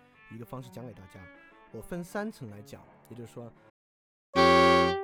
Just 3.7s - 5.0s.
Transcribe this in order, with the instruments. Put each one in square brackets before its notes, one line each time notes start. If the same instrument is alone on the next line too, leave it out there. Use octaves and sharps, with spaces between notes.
[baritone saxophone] F2 [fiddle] G4 [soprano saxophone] C#5